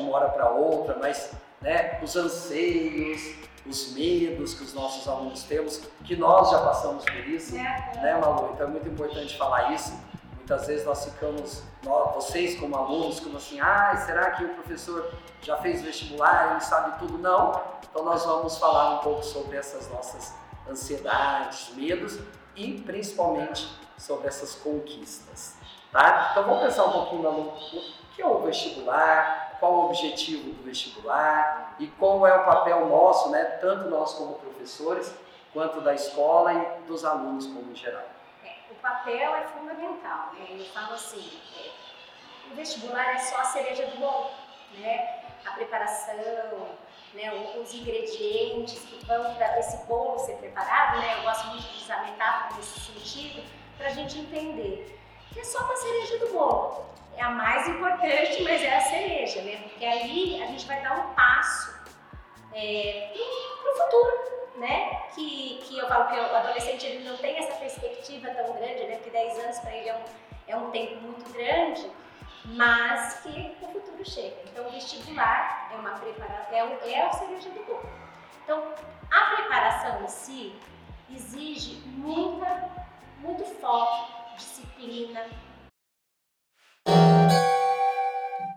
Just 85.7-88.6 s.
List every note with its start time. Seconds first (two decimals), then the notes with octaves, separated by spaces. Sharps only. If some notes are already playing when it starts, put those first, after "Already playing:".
86.87 E2 F#3 A#3 G5
87.29 B4 C#5 F#5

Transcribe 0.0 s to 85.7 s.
uma hora para outra, mas né, os anseios, os medos que os nossos alunos temos, que nós já passamos por isso, é, é. né, Malu? Então é muito importante falar isso Muitas vezes nós ficamos, nós, vocês como alunos, como assim, ah, será que o professor já fez vestibular, ele sabe tudo? Não. Então nós vamos falar um pouco sobre essas nossas ansiedades, medos e principalmente sobre essas conquistas. Tá? Então vamos pensar um pouquinho no que é o vestibular, qual o objetivo do vestibular e qual é o papel nosso, né, tanto nós como professores, quanto da escola e dos alunos como em geral o papel é fundamental. Né? Eu falo assim, é, o vestibular é só a cereja do bolo, né? A preparação, né? os ingredientes que vão para esse bolo ser preparado, né? Eu gosto muito de usar metáfora nesse sentido, para a gente entender que é só uma cereja do bolo. É a mais importante, mas é a cereja, né? Porque ali a gente vai dar um passo é, para o futuro, né? Que, que eu falo que o adolescente ele não tem essa perspectiva tão grande, né? Porque 10 anos para ele é um, é um tempo muito grande, mas que o futuro chega. Então, o vestibular é uma preparação, é, é a cereja do bolo. Então, a preparação em si exige muita, muito foco, disciplina